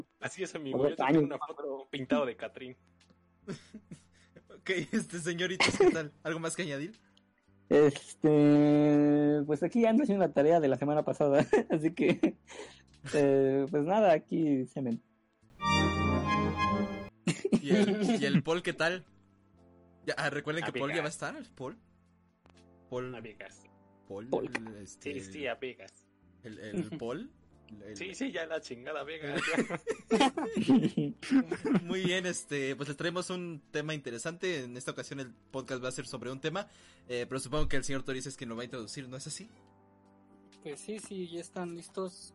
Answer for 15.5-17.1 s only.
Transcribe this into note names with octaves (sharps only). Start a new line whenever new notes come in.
F2 D#3 G3 A#5 D6
F2 D3 F3 G#3
F2 D#3 G#3 G#5 C6
G#2 G3 G#5 C6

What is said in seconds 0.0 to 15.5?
Así es, amigo. Yo tengo una foto pintado de Catrín. Ok, este señoritos, ¿qué tal? ¿Algo más que añadir? Este, pues aquí ando haciendo la tarea de la semana pasada, así que, eh, pues nada, aquí se me...